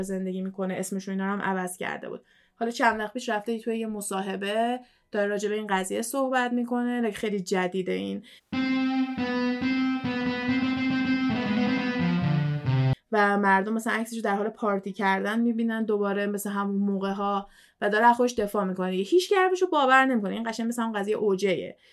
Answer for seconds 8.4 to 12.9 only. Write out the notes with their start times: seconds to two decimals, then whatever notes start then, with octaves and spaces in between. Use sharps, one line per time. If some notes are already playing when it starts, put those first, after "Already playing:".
8.53 C4
9.18 B3
9.62 C4
10.05 B3
10.26 B3
10.49 C4
10.63 C4
10.77 C4
10.91 C4
11.05 C4
11.30 A3
11.35 B3
11.46 G#3
11.57 B3
11.67 C4
11.78 B3
12.00 F3
12.22 D3
12.65 C3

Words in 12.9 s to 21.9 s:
و مردم مثلا عکسش در حال پارتی کردن می‌بینن دوباره مثل همون موقع ها و داره خوش دفاع می‌کنه. هیچ حرفشو باور نمی‌کنه. این قشنگ مثل اون قضیه اوجه